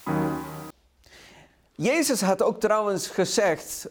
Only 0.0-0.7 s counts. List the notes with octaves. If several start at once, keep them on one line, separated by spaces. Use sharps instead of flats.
D#2 D#3 F#3 C#4 B5 D#6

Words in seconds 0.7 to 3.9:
Jezus had ook trouwens gezegd